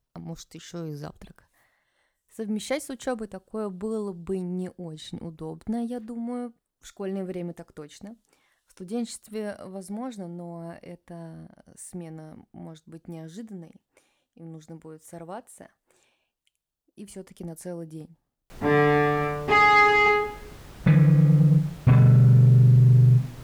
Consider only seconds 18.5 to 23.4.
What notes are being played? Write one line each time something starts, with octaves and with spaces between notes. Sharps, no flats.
D3
G#4
D3 E3 F3
B2 D3 G3